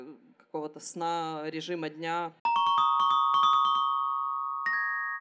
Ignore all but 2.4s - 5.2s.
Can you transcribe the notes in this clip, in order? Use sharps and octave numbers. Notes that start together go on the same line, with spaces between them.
A#5
C#6
C#6
D#6
C#6
D#6
C#6
D#6
D#6
C#6
C#6
A#6
G#6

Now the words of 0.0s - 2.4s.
какого-то сна, режима дня.